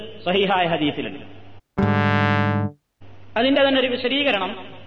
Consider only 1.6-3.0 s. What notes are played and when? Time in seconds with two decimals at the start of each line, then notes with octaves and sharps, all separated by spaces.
1.78 G#2 D3 G3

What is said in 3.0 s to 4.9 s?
അതിന്റെ തന്നെ ഒരു വിശദീകരണം